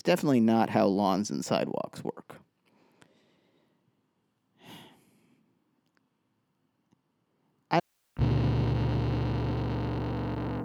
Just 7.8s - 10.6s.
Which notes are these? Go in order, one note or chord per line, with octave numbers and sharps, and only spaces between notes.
C#2 A#2 D3